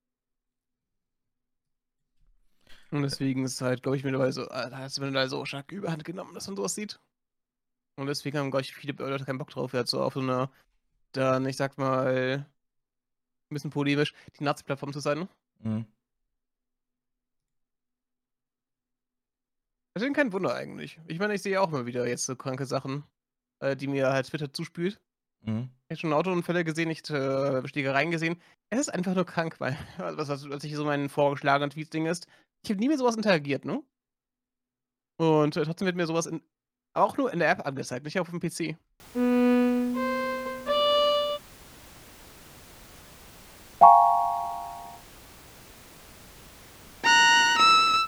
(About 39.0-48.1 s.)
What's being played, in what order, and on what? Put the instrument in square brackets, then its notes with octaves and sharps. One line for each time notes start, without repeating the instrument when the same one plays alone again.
[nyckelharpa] B3
C5
D5
[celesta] F5 G5 G#5 A#5 C#6
[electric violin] A#5 F#6
E6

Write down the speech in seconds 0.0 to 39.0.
Und deswegen ist es halt, glaube ich, mittlerweile so, äh, da hast du mittlerweile so stark Überhand genommen, dass man sowas sieht. Und deswegen haben, glaube ich, viele Leute keinen Bock drauf, jetzt so auf so einer, dann, ich sag mal, ein bisschen polemisch, die Nazi-Plattform zu sein. Ne? Mhm. Deswegen kein Wunder eigentlich. Ich meine, ich sehe auch immer wieder jetzt so kranke Sachen, äh, die mir halt Twitter zuspült. Mhm. Ich habe schon Autounfälle gesehen, nicht äh, Schlägereien gesehen. Es ist einfach nur krank, weil, was, was, was ich so mein vorgeschlagener Tweet-Ding ist. Ich habe nie mit sowas interagiert, ne? Und äh, trotzdem wird mir sowas in, auch nur in der App angezeigt, nicht auf dem PC.